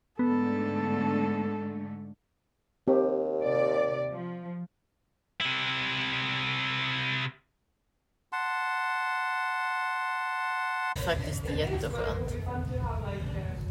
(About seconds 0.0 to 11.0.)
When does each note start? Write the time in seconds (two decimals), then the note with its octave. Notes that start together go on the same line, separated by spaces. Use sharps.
0.19 G#2 D3 A3 B3 A4
2.88 D#2 C4 G4
3.44 C3 D5
4.10 F3
5.41 C3 E4
8.33 F#5 A5 C6